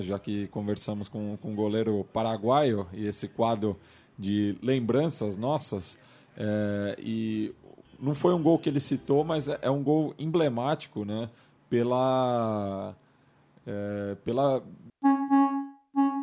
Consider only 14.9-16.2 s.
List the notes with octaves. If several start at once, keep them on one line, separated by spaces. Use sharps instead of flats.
C#4
C#4
C#4